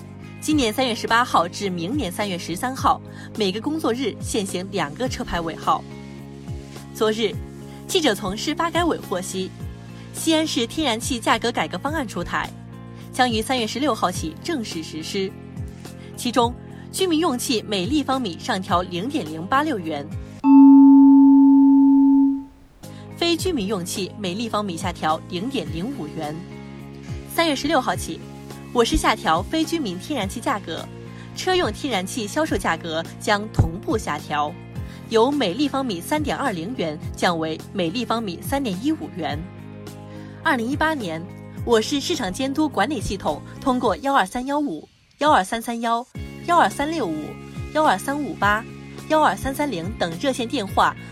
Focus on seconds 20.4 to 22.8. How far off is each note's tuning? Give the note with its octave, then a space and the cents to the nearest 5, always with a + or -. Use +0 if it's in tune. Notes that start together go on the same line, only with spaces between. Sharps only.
C#4 -15 A5 +0